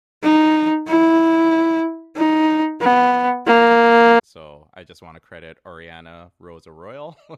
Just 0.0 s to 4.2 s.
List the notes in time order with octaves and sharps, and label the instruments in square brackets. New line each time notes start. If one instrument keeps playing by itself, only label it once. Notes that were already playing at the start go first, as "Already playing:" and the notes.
[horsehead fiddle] D#4
E4
D#4
B3
A#3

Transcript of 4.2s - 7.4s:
So I just want to credit Oriana Rosa Royal